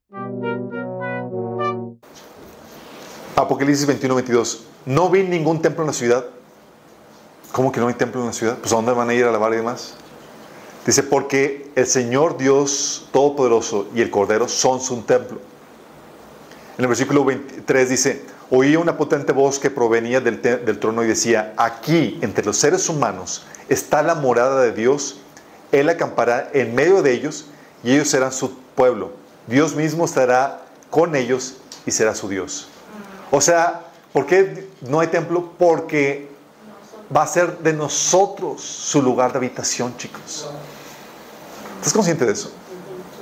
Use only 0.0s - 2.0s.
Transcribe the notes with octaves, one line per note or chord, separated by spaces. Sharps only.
B2 G3 G4
A#4
B2 F#3 A#4
B4
A#2 F#3
D5